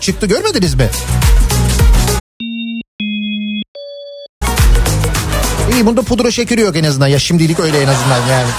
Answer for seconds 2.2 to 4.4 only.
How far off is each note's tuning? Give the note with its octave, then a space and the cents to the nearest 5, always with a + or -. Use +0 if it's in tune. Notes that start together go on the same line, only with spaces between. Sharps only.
A#3 -25
G#3 +15
C#5 +45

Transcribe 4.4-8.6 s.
İyi bunda pudra şekeri yok en azından. Ya şimdilik öyle en azından yani.